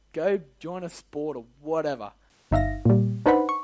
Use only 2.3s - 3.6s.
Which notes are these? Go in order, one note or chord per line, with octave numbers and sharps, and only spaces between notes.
G1 D#4 E5 F5 A#6
A#2 G3
D4 D#4 B4 C5 F#5 B5
C#6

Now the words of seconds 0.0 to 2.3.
go join a sport or whatever.